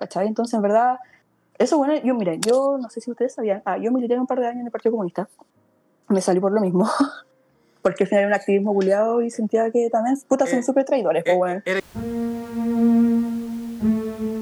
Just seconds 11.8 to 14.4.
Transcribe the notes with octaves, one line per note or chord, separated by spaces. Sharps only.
A#3
A3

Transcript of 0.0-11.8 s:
¿cachai? Entonces, en verdad, eso bueno, yo miren, yo no sé si ustedes sabían, ah, yo milité un par de años en el Partido Comunista, me salí por lo mismo, porque al final era un activismo culiado y sentía que también, puta, son Eh, súper traidores, pues Eh, weón. Era